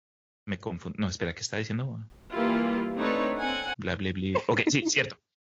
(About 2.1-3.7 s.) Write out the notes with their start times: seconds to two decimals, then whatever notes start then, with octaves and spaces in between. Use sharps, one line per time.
2.32 E3 G3 A#3 E4 F4 G4
2.98 A3 C4 D4 D#4 B4 C#5
3.37 C4 F#5 G#5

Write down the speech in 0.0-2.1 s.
me confundo. No, espera, ¿qué está diciendo?